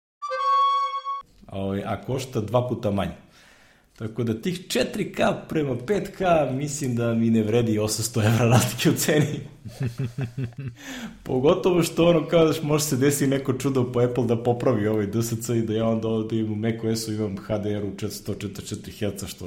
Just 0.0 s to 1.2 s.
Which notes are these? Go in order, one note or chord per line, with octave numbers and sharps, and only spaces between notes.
D6
C5
C#6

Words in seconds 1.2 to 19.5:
a, ovaj, a košta dva puta manje. Tako da tih 4K prema 5K mislim da mi ne vredi 800 evra razlike u ceni. Pogotovo što ono kao da može se desi neko čudo po Apple da popravi ovaj DSC i da ja onda ovde imam u macOS-u imam HDR u 444 Hz što